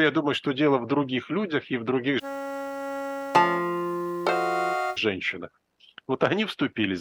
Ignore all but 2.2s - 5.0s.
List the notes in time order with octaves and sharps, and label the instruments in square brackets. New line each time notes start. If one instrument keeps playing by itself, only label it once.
[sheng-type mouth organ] C#4
[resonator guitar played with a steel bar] F3 [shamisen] A3 A5
[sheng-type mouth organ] F#4 D#5 F5 [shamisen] A4 C5